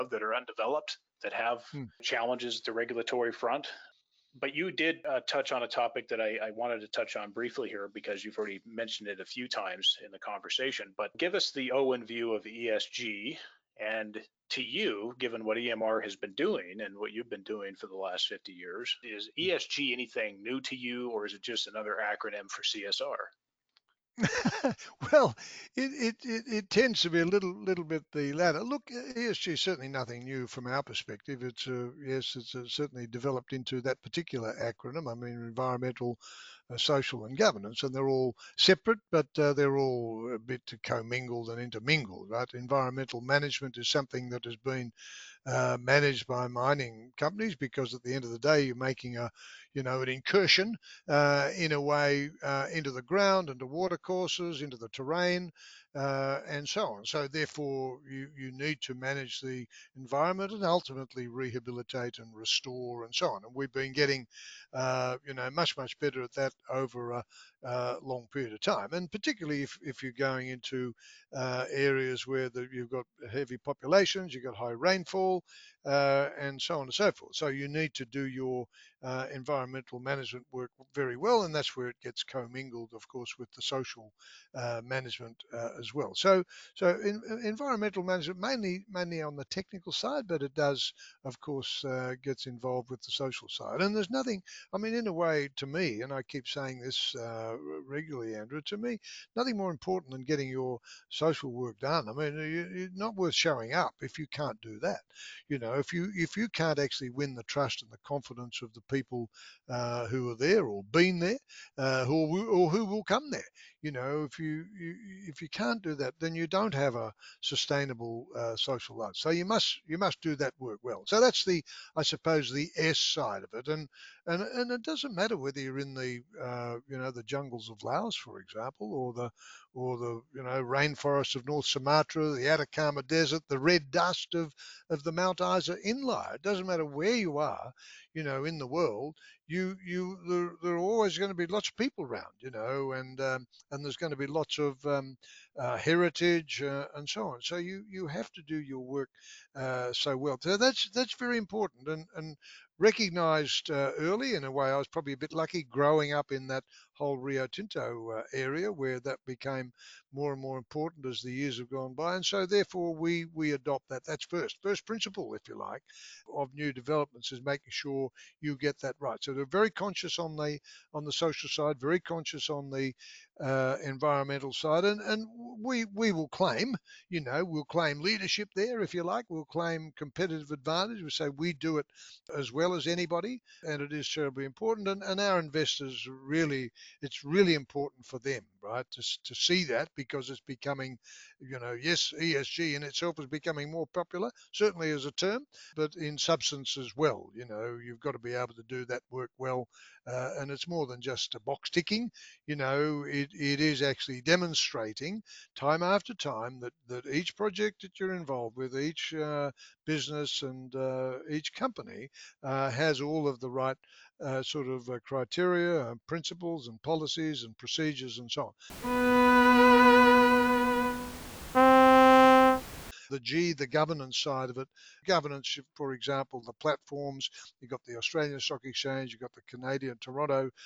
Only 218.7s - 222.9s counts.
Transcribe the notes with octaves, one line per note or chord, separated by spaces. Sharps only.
B3 B4
C4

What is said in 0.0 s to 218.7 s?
of that are undeveloped that have mm. challenges at the regulatory front. But you did uh, touch on a topic that I, I, wanted to touch on briefly here because you've already mentioned it a few times in the conversation. But give us the Owen view of ESG and to you, given what EMR has been doing and what you've been doing for the last 50 years, is ESG anything new to you, or is it just another acronym for CSR? well, it, it, it, it, tends to be a little little bit the latter. Look, ESG is certainly nothing new from our perspective. It's a, yes, it's a, certainly developed into that particular acronym. I mean, environmental, uh, social, and governance, and they're all separate, but uh, they're all a bit commingled and intermingled. Right? Environmental management is something that has been uh, managed by mining companies because at the end of the day you're making a you know an incursion uh, in a way uh, into the ground into water courses into the terrain uh, and so on. So therefore you you need to manage the environment and ultimately rehabilitate and restore and so on. And we've been getting uh, you know much much better at that over a, a long period of time. And particularly if, if you're going into uh, areas where the, you've got heavy populations you've got high rainfall uh, and so on and so forth. So you need to do your uh, environmental management work very well, and that's where it gets commingled, of course, with the social uh, management as well. So, so in, environmental management mainly mainly on the technical side, but it does, of course, uh, gets involved with the social side. And there's nothing, I mean, in a way, to me, and I keep saying this uh, regularly, Andrew, to me, nothing more important than getting your social work done. I mean, you're not worth showing up if you can't do that. You know, if you if you can't actually win the trust and the confidence of the people uh, who are there or been there, uh, who or who will come there, you know, if you, you if you can't do that, then you don't have a sustainable uh, social life. So you must you must do that work well. So that's the I suppose the S side of it, and and and it doesn't matter whether you're in the uh, you know the jungles of Laos, for example, or the or the you know rainforests of North Sumatra, the Atacama Desert, the red dust of of the Mount Isa inlier. It doesn't matter where you are, you know, in the world. You you there, there are always going to be lots of people around, you know, and um, and there's going to be lots of um, uh, heritage uh, and so on. So you you have to do your work uh, so well. So that's that's very important and and recognized uh, early in a way. I was probably a bit lucky growing up in that whole Rio Tinto uh, area where that became more and more important as the years have gone by. And so therefore we we adopt that. That's first first principle, if you like, of new developments is making sure you get that right. So they're very conscious on the on the social side, very conscious on the uh, environmental side, and and we we will claim, you know, we'll claim leadership there, if you like. We'll claim competitive advantage. We say we do it as well as anybody, and it is terribly important. And, and our investors really, it's really important for them, right, to, to see that because it's becoming, you know, yes, ESG in itself is becoming more popular, certainly as a term, but in substance as well. You know, you've got to be able to do that work well, uh, and it's more than just a box ticking. You know, it, it is actually demonstrating time after time that, that each project that you're involved with, each uh, business and uh, each company uh, has all of the right uh, sort of uh, criteria, uh, principles, and policies and procedures and so on.